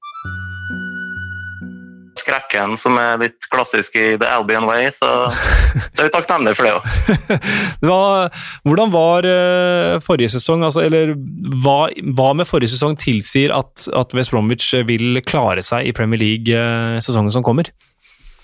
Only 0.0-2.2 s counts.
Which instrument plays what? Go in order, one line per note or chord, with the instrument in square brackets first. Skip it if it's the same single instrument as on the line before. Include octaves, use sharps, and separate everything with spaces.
[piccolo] D6
E6
[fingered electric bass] F#2 [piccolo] F#6
[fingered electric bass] F#3 B3
F#2
F#3 B3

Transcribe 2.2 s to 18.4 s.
skrekken, som er litt klassisk i The Albion Way, så, så er vi takknemlige for det òg. Hvordan var eh, forrige sesong, altså, eller hva, hva med forrige sesong tilsier at, at West Bromwich vil klare seg i Premier League eh, sesongen som kommer?